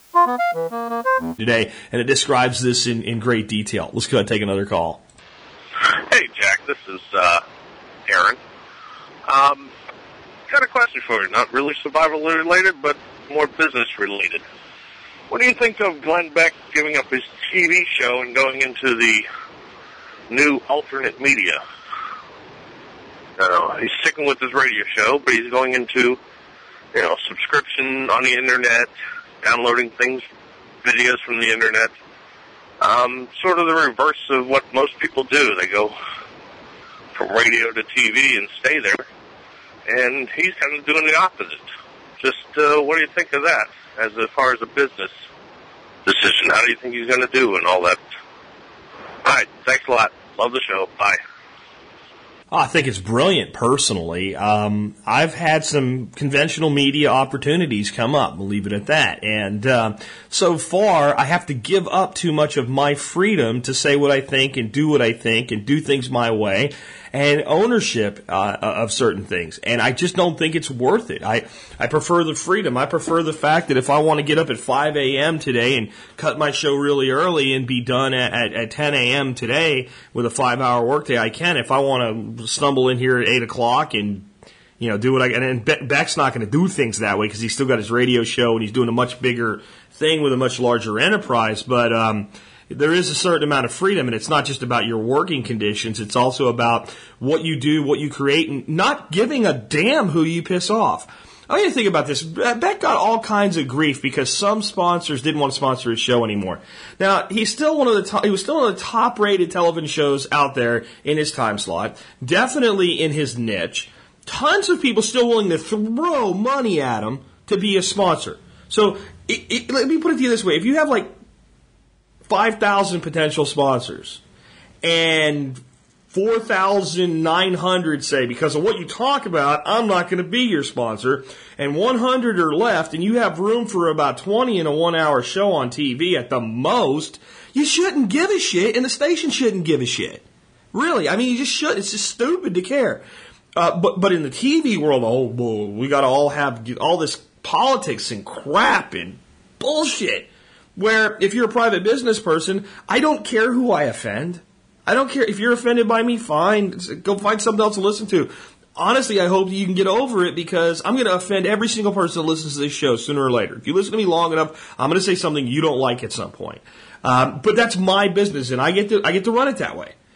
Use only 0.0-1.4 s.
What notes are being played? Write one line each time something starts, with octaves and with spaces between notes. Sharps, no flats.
F4
B3
F5
E3
A#3
A#3
C5
E2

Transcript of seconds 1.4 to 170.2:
today. And it describes this in, in great detail. Let's go ahead and take another call. Hey, Jack. This is uh, Aaron. Um, got a question for you. Not really survival related, but more business related. What do you think of Glenn Beck giving up his TV show and going into the new alternate media? Uh, he's sticking with his radio show, but he's going into, you know, subscription on the internet, downloading things, videos from the internet. Um, sort of the reverse of what most people do. They go from radio to TV and stay there. And he's kind of doing the opposite. Just uh, what do you think of that as far as a business decision? How do you think he's going to do and all that? All right, thanks a lot. Love the show. Bye. Oh, I think it's brilliant personally. Um, I've had some conventional media opportunities come up, we'll leave it at that. And uh, so far, I have to give up too much of my freedom to say what I think and do what I think and do things my way and ownership uh, of certain things. And I just don't think it's worth it. I, I prefer the freedom. I prefer the fact that if I want to get up at 5 a.m. today and cut my show really early and be done at, at, at 10 a.m. today with a five hour workday, I can. If I want to stumble in here at 8 o'clock and you know, do what I and Beck's not going to do things that way because he's still got his radio show and he's doing a much bigger thing with a much larger enterprise. But um, there is a certain amount of freedom, and it's not just about your working conditions. It's also about what you do, what you create, and not giving a damn who you piss off. I to think about this. Beck got all kinds of grief because some sponsors didn't want to sponsor his show anymore. Now he's still one of the top, he was still one of the top rated television shows out there in his time slot. Definitely in his niche. Tons of people still willing to throw money at him to be a sponsor. So it, it, let me put it to you this way: if you have like 5,000 potential sponsors and 4,900 say, because of what you talk about, I'm not going to be your sponsor, and 100 are left, and you have room for about 20 in a one hour show on TV at the most, you shouldn't give a shit, and the station shouldn't give a shit. Really, I mean, you just should. It's just stupid to care. Uh, but but in the TV world, oh, well, we got to all have all this politics and crap and bullshit. Where if you're a private business person, I don't care who I offend. I don't care if you're offended by me. Fine, go find something else to listen to. Honestly, I hope you can get over it because I'm going to offend every single person that listens to this show sooner or later. If you listen to me long enough, I'm going to say something you don't like at some point. Um, but that's my business, and I get to I get to run it that way.